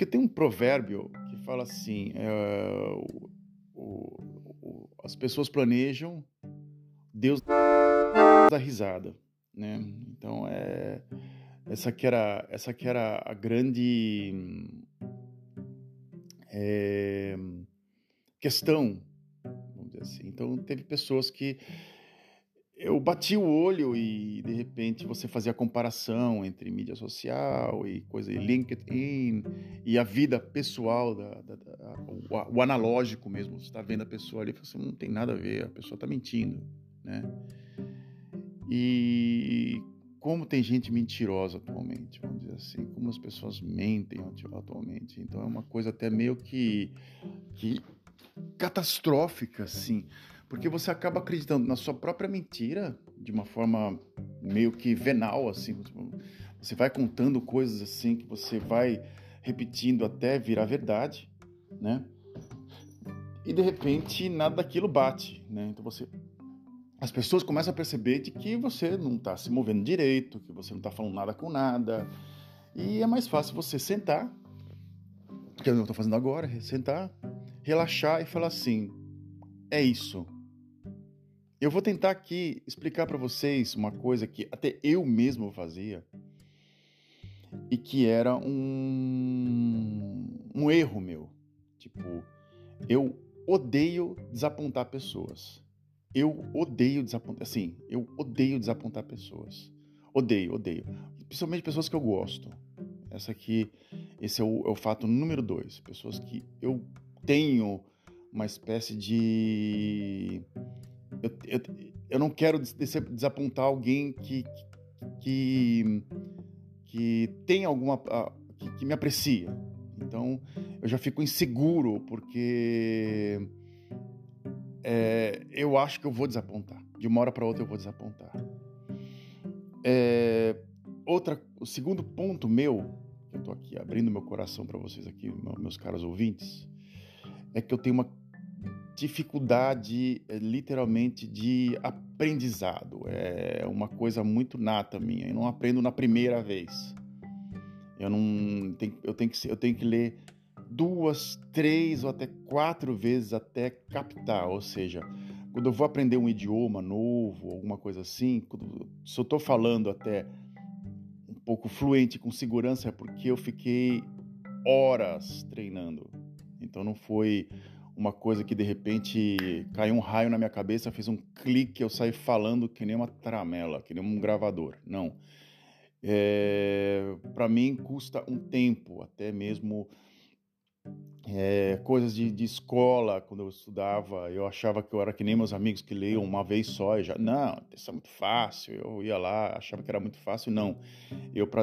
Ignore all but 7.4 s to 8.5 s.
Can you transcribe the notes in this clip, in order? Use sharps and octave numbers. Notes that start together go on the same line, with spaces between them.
D4 F4 A4
A3 D#4 G4 F5 A5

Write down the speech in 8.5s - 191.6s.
dá risada. Né? Então, é essa que era, essa que era a grande é, questão, vamos dizer assim. Então, teve pessoas que eu bati o olho e de repente você fazia a comparação entre mídia social e coisa e LinkedIn e a vida pessoal da, da, da o, o, analógico mesmo você está vendo a pessoa ali você não tem nada a ver a pessoa está mentindo né e como tem gente mentirosa atualmente, vamos dizer assim, como as pessoas mentem atualmente. Então é uma coisa até meio que, que catastrófica, assim, porque você acaba acreditando na sua própria mentira de uma forma meio que venal, assim. Você vai contando coisas assim que você vai repetindo até virar verdade, né? E de repente nada daquilo bate, né? Então você as pessoas começam a perceber de que você não está se movendo direito, que você não está falando nada com nada. E é mais fácil você sentar, que é eu estou fazendo agora, sentar, relaxar e falar assim: é isso. Eu vou tentar aqui explicar para vocês uma coisa que até eu mesmo fazia e que era um, um erro meu. Tipo, eu odeio desapontar pessoas. Eu odeio desapontar. Assim, eu odeio desapontar pessoas. Odeio, odeio. Principalmente pessoas que eu gosto. Essa aqui, esse é o, é o fato número dois. Pessoas que eu tenho uma espécie de. Eu, eu, eu não quero desapontar alguém que, que, que tem alguma. Que, que me aprecia. Então eu já fico inseguro porque é, eu acho que eu vou desapontar. De uma hora para outra eu vou desapontar. É, outra, o segundo ponto meu, eu estou aqui abrindo meu coração para vocês aqui, meus caros ouvintes, é que eu tenho uma dificuldade, é, literalmente, de aprendizado. É uma coisa muito nata minha. Eu não aprendo na primeira vez. Eu não eu tenho que eu tenho que ler duas, três ou até quatro vezes até captar. Ou seja, quando eu vou aprender um idioma novo, alguma coisa assim, quando, se eu estou falando até um pouco fluente, com segurança, é porque eu fiquei horas treinando. Então não foi uma coisa que de repente caiu um raio na minha cabeça, fez um clique, eu saí falando que nem uma tramela, que nem um gravador. Não. É, para mim custa um tempo, até mesmo é, coisas de, de, escola, quando eu estudava, eu achava que eu era que nem meus amigos que leiam uma vez só e já, não, isso é muito fácil. Eu ia lá, achava que era muito fácil, não. Eu, para